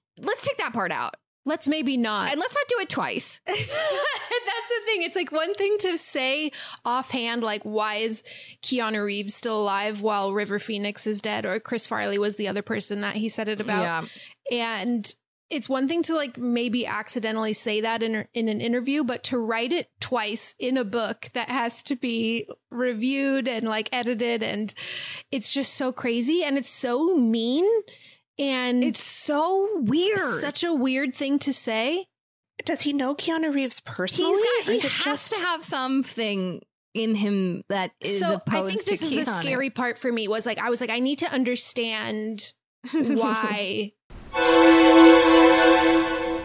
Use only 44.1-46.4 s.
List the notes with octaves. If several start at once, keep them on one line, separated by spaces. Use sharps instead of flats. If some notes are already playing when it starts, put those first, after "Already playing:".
E4 B4 C5 F#5 A5 C#6